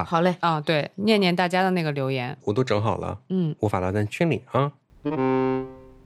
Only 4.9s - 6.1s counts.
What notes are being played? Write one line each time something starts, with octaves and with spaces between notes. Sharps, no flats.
D3
D#3
C3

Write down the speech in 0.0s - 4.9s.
好嘞，啊！对，念念大家的那个留言。我都整好了，嗯，我发到咱群里啊，